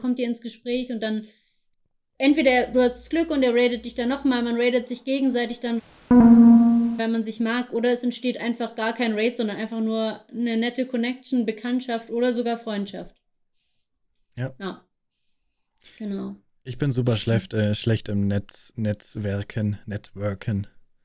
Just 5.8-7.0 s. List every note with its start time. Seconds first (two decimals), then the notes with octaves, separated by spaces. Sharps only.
6.11 B3
6.20 A#3